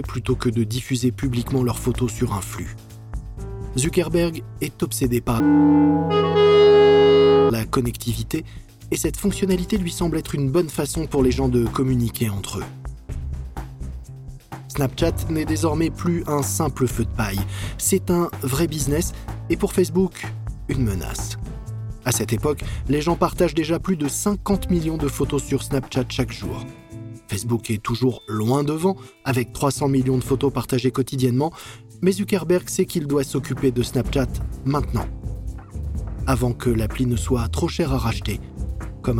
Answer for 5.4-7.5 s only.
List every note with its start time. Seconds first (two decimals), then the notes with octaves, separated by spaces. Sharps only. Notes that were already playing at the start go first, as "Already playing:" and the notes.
Already playing: F#2 E3 D4
6.09 G#4
6.22 F#4
6.35 G#4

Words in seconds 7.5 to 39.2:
la connectivité, et cette fonctionnalité lui semble être une bonne façon pour les gens de communiquer entre eux. Snapchat n'est désormais plus un simple feu de paille, c'est un vrai business, et pour Facebook, une menace. À cette époque, les gens partagent déjà plus de 50 millions de photos sur Snapchat chaque jour. Facebook est toujours loin devant, avec 300 millions de photos partagées quotidiennement, mais Zuckerberg sait qu'il doit s'occuper de Snapchat maintenant, avant que l'appli ne soit trop chère à racheter, comme